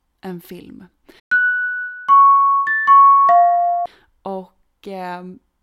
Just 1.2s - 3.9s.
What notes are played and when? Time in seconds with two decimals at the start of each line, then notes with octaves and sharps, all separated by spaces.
1.31 F#6
2.09 C#6
2.67 A6
2.87 C#6
3.29 F5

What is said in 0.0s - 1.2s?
en film.